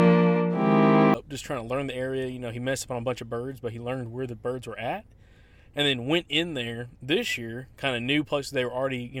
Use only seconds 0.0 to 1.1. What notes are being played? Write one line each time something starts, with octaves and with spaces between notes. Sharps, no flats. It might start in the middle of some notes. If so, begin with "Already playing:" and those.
Already playing: F3 A#3 D4
D#3 G#3 C4 E4 G4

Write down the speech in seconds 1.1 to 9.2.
up, just trying to learn the area. You know, he messed up on a bunch of birds, but he learned where the birds were at and then went in there this year, kind of new places they were already, you